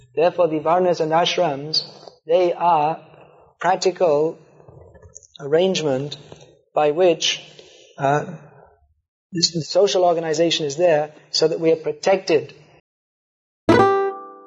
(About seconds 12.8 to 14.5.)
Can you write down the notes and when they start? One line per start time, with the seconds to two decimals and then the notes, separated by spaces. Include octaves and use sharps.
13.69 E4
13.74 B4
13.79 G4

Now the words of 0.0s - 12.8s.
Therefore, the varnas and ashrams, they are practical arrangement by which uh, this, the social organization is there so that we are protected